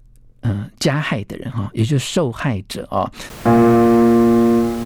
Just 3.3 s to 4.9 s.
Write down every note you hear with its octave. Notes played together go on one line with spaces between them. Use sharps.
A#2